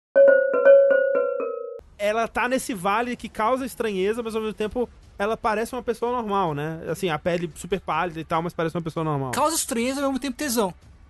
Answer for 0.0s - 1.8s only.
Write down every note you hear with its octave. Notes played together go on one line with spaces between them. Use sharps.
C#5
C5
B4
C#5
C5
B4
A#4